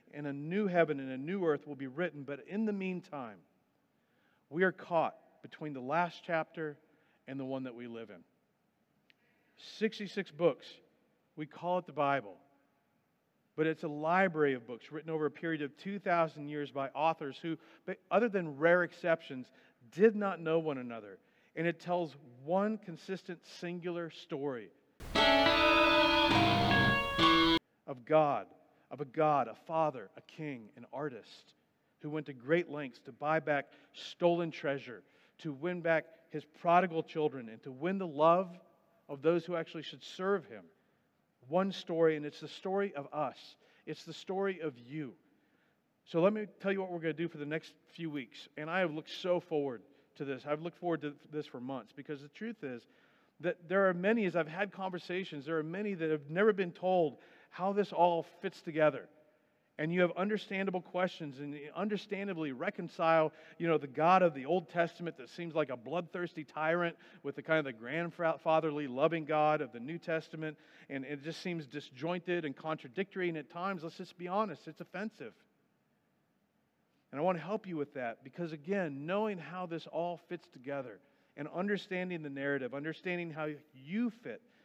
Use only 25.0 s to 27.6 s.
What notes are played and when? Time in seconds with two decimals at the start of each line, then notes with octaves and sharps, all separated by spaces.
25.16 C#4 D4 A4 E5
25.46 D#4 E4
26.31 C2 G#2 A#4 F5
26.71 C#5
27.19 E3 D5 C#6